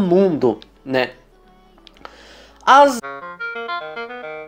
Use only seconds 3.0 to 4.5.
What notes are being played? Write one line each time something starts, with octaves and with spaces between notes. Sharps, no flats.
C#3
F3
A#4
A#3
F4
D#3
A#3
B3
D#3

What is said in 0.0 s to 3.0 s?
mundo, né? As